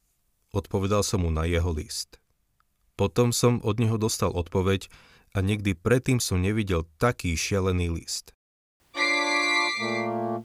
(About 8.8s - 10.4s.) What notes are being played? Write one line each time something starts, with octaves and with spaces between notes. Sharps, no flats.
D4 F4 C#5 D6 B6 C7
A#2 A3 A#3